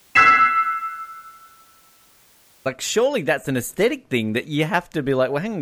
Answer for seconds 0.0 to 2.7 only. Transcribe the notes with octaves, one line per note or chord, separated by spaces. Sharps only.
E6 F#6 G#6 B6 C7 E7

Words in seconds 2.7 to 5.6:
Like, surely that's an aesthetic thing that you have to be like, well, hang on,